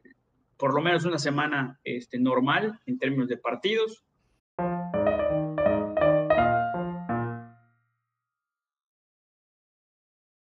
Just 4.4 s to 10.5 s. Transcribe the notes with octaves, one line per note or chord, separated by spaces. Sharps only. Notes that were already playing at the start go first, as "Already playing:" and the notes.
F3
G#2 D5
D#5
D5
D#3
D5
G#2 D#5
D#5
D#3 D5
D#5
A#2 F5
F3
A#2